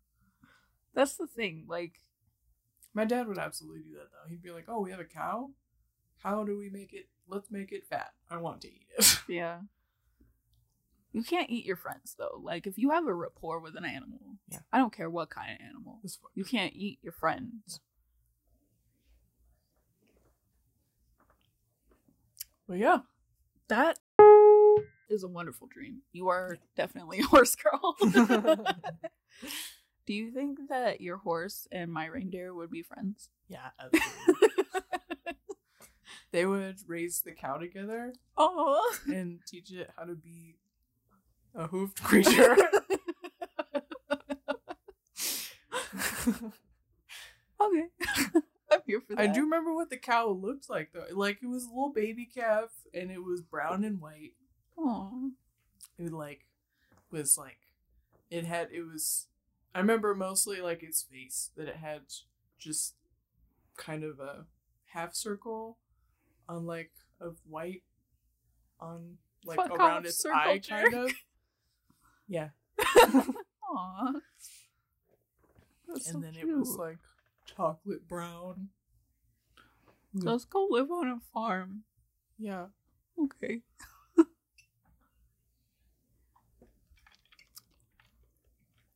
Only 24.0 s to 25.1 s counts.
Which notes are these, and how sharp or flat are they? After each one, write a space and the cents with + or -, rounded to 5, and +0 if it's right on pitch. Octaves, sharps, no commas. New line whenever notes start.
G#4 +20